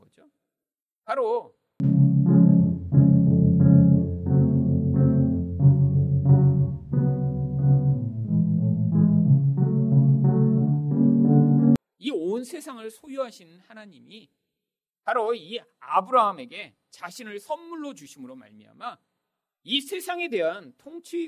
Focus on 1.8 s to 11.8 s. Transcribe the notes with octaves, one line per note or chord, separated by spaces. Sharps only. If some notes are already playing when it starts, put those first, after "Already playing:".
Already playing: C#3 F3 G#3 C#4
C#3
F3 G#3 C#4
F2
C#3 F3 G#3 C#4
F2
C#3 F3 G#3 C#4
F2
C#3 F#3 A3 C4
F2
C#3 F#3 A3 C4
F2
C#3 F#3
F2
C#3 F#3
D2
C#3 F#3 B3
D2
C#3 F#3 B3
A2
E3 G#3
A2
E3 G#3
C#3
F#3 A3
C#3
F#3 A3
D3
G3 A#3 C#4
D3
A#3 C#4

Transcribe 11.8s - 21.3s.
이온 세상을 소유하신 하나님이 바로 이 아브라함에게 자신을 선물로 주심으로 말미암아 이 세상에 대한 통치